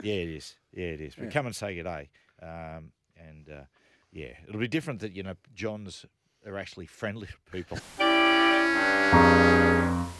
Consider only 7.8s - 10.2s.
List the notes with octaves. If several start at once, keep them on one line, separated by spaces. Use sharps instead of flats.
C#4 E4 G4 D5
G2
F2 G#4 A#5 C#6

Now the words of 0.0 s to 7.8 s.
Yeah, it is. Yeah, it is. But come and say good day. Um, and uh, yeah, it'll be different that, you know, John's are actually friendly people.